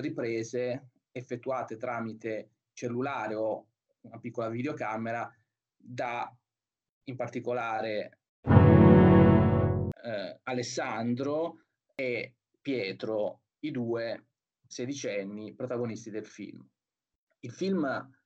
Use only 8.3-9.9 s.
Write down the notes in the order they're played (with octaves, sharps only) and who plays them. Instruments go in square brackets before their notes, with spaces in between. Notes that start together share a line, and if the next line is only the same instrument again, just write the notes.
[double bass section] F#1 A2 D3 E3 F#3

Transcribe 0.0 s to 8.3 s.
riprese effettuate tramite cellulare o una piccola videocamera da in particolare